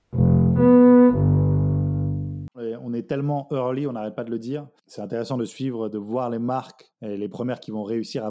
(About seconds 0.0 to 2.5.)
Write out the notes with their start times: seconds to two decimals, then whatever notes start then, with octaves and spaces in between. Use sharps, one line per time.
0.15 F1
0.59 B3
1.16 G1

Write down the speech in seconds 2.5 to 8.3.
on est tellement early, on n'arrête pas de le dire. C'est intéressant de suivre, de voir les marques, et les premières qui vont réussir à